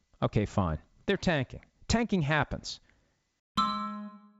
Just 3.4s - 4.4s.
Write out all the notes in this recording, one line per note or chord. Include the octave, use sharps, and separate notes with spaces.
G#3 C6 D6 E6